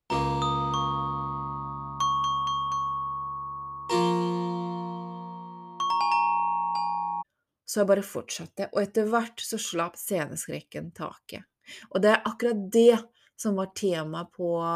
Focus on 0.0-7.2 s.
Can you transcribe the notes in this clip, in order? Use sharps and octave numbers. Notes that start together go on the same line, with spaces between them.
C#2 C#3 A#3 A#5
D#6
C#6
C#6
C#6
C#6
C#6
F3 A#3 F4 A#4 A#5
C#6
A#5
G#5
A#5
G#5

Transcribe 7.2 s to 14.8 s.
Så jeg bare fortsatte, og etter hvert så slapp sceneskrekken taket. Og det er akkurat det som var tema på